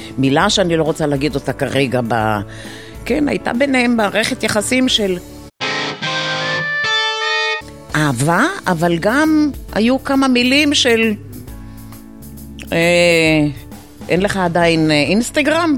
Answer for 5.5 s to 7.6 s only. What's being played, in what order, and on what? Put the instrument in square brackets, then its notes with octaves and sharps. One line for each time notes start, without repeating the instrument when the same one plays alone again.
[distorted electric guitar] D3 G#3 [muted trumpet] C4
[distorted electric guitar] D#3 C5 [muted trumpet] G5
[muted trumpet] D5
[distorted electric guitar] A4
[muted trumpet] D#5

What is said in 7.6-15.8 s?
אהבה, אבל גם היו כמה מילים של... אה, אין לך עדיין אה, אינסטגרם?